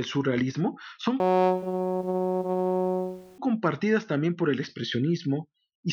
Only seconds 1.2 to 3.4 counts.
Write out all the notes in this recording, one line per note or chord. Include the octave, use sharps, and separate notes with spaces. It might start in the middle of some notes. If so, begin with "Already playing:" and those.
Already playing: F#3
F#3
F#3
F#3